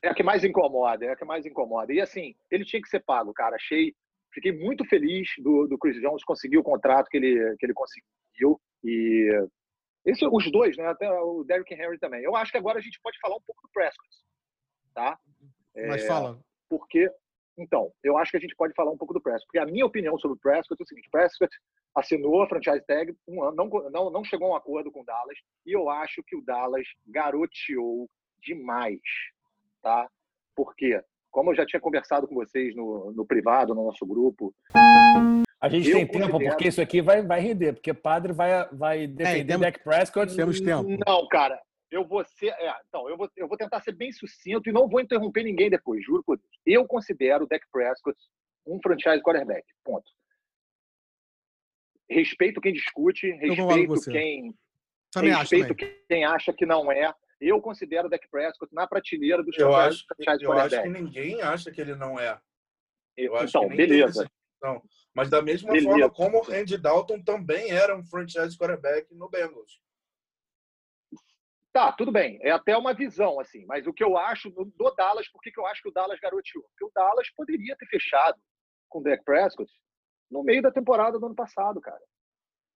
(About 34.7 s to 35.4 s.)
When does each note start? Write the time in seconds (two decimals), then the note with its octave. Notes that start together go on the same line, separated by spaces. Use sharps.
34.75 A#3 G#5
34.95 A#3
35.15 A#3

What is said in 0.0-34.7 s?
É a que mais incomoda, é a que mais incomoda. E assim, ele tinha que ser pago, cara. Achei, fiquei muito feliz do, do Chris Jones conseguir o contrato que ele, que ele conseguiu. E esse, os dois, né? Até o Derrick Henry também. Eu acho que agora a gente pode falar um pouco do Prescott, tá? Mas é, fala. Porque então, eu acho que a gente pode falar um pouco do Prescott, porque a minha opinião sobre o Prescott é o seguinte: Prescott assinou a franchise tag um ano, não, não, não chegou a um acordo com o Dallas, e eu acho que o Dallas garoteou demais, tá? Por quê? Como eu já tinha conversado com vocês no, no privado, no nosso grupo.